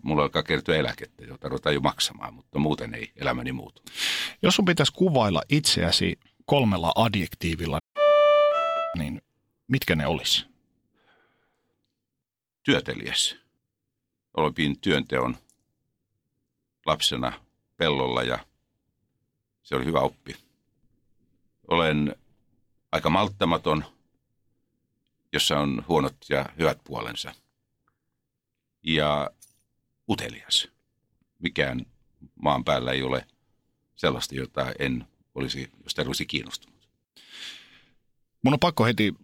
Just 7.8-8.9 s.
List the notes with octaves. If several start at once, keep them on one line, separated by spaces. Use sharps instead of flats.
D5
E5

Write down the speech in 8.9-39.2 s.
niin mitkä ne olisi? Työtelijäs. Olin työnteon lapsena pellolla ja se oli hyvä oppi. Olen aika malttamaton, jossa on huonot ja hyvät puolensa. Ja utelias. Mikään maan päällä ei ole sellaista, jota en olisi, josta en olisi kiinnostunut. Mun on pakko heti